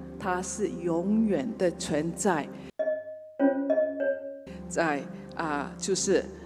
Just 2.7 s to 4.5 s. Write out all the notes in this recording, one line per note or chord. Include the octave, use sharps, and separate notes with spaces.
D#5
C#4 F4 C5 C#5
D#5
C#5